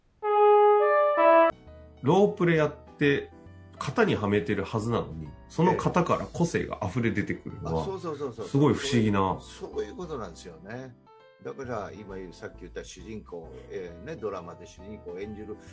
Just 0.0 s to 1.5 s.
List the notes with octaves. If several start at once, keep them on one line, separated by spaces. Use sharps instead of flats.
G#4
D5
E4